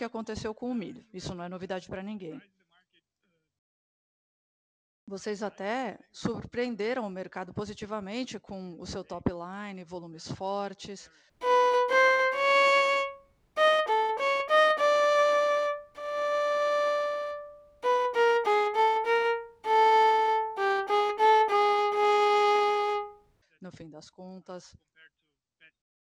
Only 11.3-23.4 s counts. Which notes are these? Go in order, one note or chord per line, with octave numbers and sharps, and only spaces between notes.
B4
C5
C#5
D#5
A4
C#5
D#5
D5
D5
B4
A#4
G#4
A4
A#4
A4
G4
G#4
A4
G#4
G#4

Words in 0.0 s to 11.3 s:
aconteceu com o milho. Isso não é novidade para ninguém. Vocês até surpreenderam o mercado positivamente com o seu top line, volumes fortes,